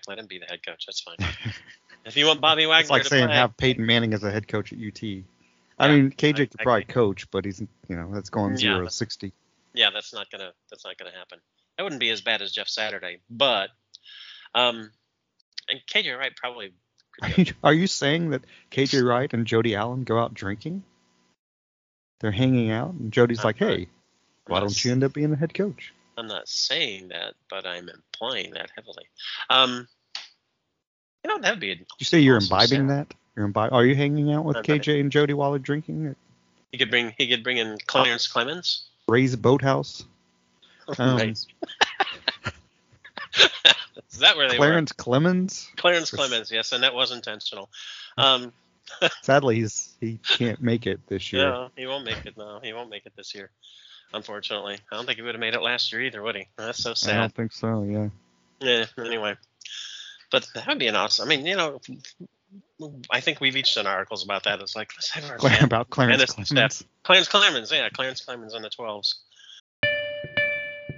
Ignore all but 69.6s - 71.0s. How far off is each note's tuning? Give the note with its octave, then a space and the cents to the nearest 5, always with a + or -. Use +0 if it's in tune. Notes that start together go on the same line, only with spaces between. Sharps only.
D5 -5
D5 -15